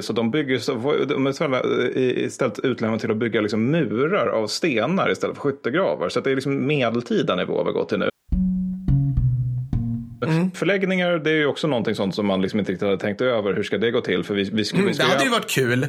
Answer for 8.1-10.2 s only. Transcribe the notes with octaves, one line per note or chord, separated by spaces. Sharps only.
F#3
C#3
B2
A#2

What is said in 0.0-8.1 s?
Så de bygger så, de är istället utlämnade till att bygga liksom murar av stenar istället för skyttegravar. Så det är liksom medeltida nivå vi har gått till nu.